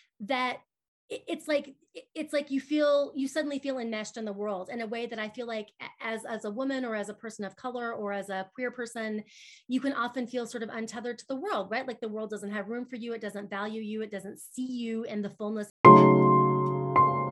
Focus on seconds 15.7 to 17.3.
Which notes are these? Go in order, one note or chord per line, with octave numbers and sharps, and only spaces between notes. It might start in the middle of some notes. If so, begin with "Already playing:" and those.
C#3 F#3 A3 D#4 C6
C6